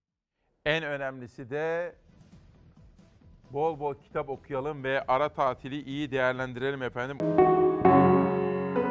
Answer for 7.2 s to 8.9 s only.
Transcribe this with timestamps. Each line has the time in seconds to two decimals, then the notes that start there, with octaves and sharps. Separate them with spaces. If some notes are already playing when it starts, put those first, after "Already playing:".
Already playing: E3 G#3 D#4
7.38 F#4
7.85 F#2 C#3 G#3 C#4 F#4
8.76 B3 B4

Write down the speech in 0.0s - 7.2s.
En önemlisi de bol bol kitap okuyalım ve ara tatili iyi değerlendirelim efendim.